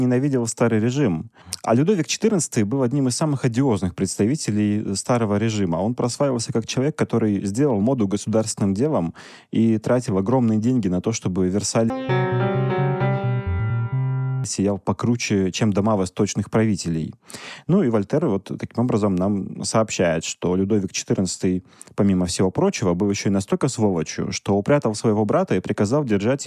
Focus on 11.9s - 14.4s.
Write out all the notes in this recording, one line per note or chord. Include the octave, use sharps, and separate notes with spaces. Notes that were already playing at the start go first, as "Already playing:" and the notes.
Already playing: C4
C3 F#3
B2
G3
C3
F#3
C#3
C3 G3
B2
F2
A2
A#2
C3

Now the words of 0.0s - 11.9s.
ненавидел старый режим. А Людовик XIV был одним из самых одиозных представителей старого режима. Он прославился как человек, который сделал моду государственным делом и тратил огромные деньги на то, чтобы Версаль